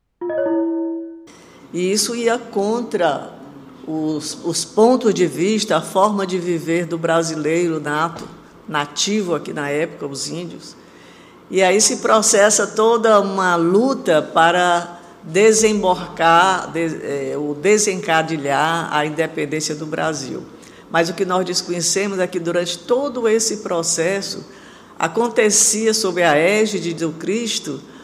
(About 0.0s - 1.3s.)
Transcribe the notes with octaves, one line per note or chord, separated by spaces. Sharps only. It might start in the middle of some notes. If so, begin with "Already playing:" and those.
F4
D#5
C#5
E4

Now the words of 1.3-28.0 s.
E isso ia contra os, os pontos de vista, a forma de viver do brasileiro nato, nativo aqui na época, os índios. E aí se processa toda uma luta para desembarcar, de, é, o desencadilhar a independência do Brasil. Mas o que nós desconhecemos é que durante todo esse processo acontecia sob a égide do Cristo